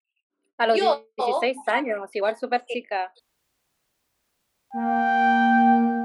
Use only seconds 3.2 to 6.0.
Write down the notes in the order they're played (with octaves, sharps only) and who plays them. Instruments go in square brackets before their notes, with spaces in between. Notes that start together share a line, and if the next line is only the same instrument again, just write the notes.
[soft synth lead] A#3 [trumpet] G5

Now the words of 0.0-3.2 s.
A los 16 años, igual súper chica.